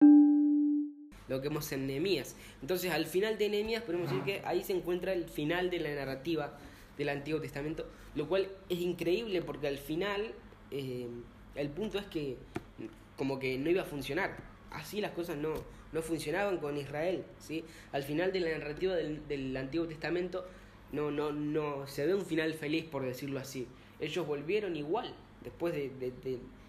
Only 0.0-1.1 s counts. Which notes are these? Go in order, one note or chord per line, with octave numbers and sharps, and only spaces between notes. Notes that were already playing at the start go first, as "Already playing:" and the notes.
D4